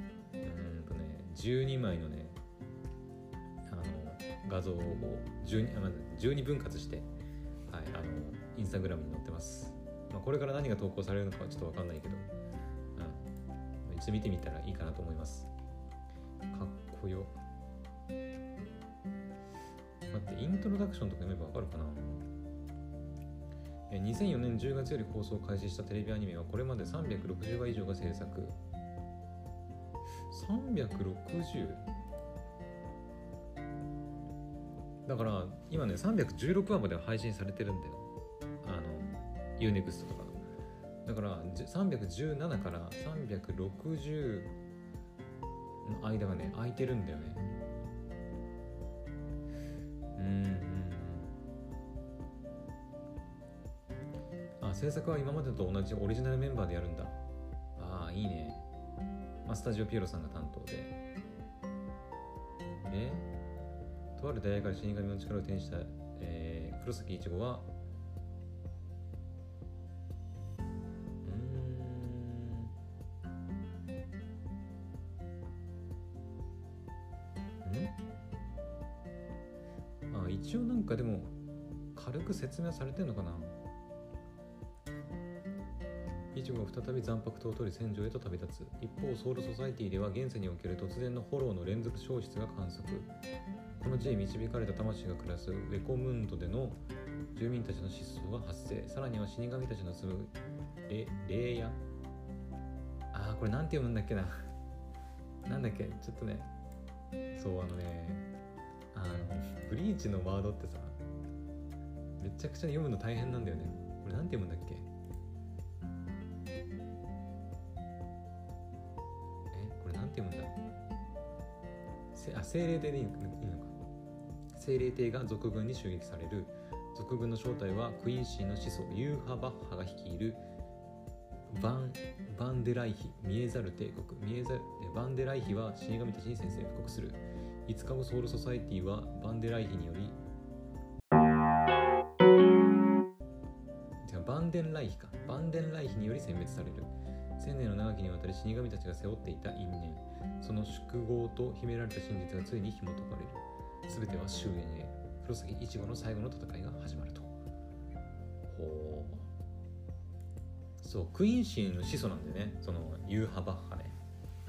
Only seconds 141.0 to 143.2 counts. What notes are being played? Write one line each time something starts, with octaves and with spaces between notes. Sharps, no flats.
D#2
F#4 C5 G#5
F#3 B4
G#3 C#4 F#4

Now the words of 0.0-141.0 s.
うんとね12枚のね 画像を 12, 12分割して、はい、あのインスタグラムに載ってます、まあ、これから何が投稿されるのかはちょっと分かんないけどうん。一度見てみたらいいかなと思います。かっこよ。待ってイントロダクションとか読めばわかるかな？2004年10月より放送開始したテレビアニメはこれまで360話以上が制作。360? だから今ね316話まで配信されてるんだよ。あの UNEXT とか。だから317から360 の間がね空いてるんだよね。うんあ制作は今までと同じオリジナルメンバーでやるんだ。ああいいね、まあ、スタジオピエロさんが担ある大学から死神の力を手にした、えー、黒崎一護はうん。あ一応なんかでも軽く説明されてんのかな？イチが再び残白刀を取り戦場へと旅立つ。一方ソウルソサイティでは現世における突然のフォローの連続消失が観測。この地へ導かれた魂が暮らすウェコムンドでの住民たちの失踪が発生。さらには死神たちの住む霊屋。ああこれなんて読むんだっけな。なんだっけ？ちょっとね。そうあのね。あのブリーチのワードってさめちゃくちゃ読むの大変なんだよね。これなんて読むんだっけ？え？これなんて読むんだ？せあ精霊でいいのか。精霊帝が族軍に襲撃される。族軍の正体はクインシーの始祖ユーハ・バッハが率いる。バンバンデライヒ見えざる帝国。見えざるバンデライヒは死神たちに宣戦布告する。5日後ソウルソサイティはバンデライヒにより